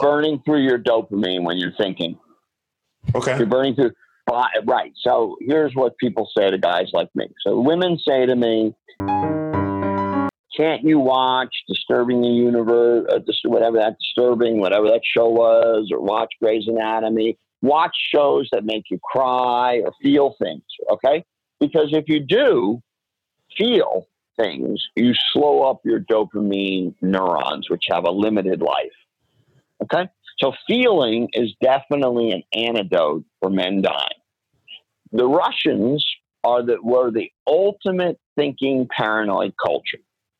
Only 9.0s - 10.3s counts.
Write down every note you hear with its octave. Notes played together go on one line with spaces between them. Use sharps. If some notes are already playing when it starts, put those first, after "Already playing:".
Already playing: G2
G#5
D#3
G2 B5
G3
B5
C#4